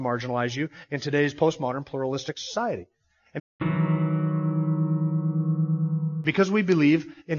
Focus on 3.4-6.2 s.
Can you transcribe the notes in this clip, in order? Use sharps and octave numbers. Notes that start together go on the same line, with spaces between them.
D#3 E3 F#3